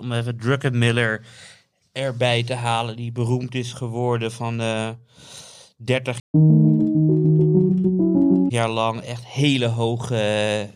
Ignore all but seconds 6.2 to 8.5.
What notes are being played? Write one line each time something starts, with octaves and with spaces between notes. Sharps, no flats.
D#3
A3
D#4
D#4
D#3
F#4
D#3
F#4
F#3
F#3
F#3
E4
C#4
F#3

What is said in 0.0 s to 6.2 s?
om even Druckenmiller erbij te halen, die beroemd is geworden van uh, 30